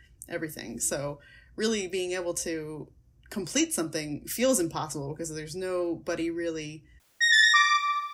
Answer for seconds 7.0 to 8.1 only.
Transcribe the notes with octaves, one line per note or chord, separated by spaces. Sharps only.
A#6
A6
A#6
D6